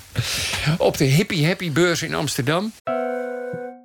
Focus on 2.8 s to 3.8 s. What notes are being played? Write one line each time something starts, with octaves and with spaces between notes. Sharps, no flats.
B3 B4 C5 E5 F#5